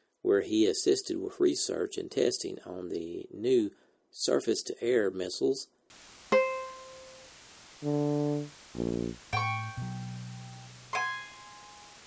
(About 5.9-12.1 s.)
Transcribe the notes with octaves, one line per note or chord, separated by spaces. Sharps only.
C5
D3
A#1
A2 G5 C#6
B2 F#3
G#5 C6